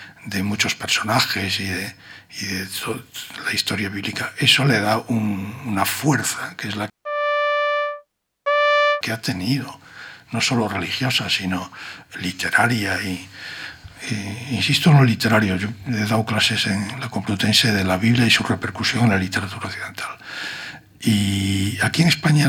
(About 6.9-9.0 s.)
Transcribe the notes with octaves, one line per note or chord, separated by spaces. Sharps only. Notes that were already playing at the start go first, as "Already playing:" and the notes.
D5
D5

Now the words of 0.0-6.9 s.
de muchos personajes y de, y de la historia bíblica, eso le da un- una fuerza que es la